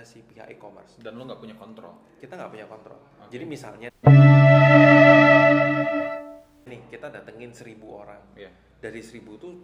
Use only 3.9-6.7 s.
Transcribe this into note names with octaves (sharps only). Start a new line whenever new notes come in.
C#3 D4 E5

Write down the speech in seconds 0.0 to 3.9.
si pihak e-commerce. Dan lo nggak punya kontrol. kita nggak punya kontrol. Oke. jadi misalnya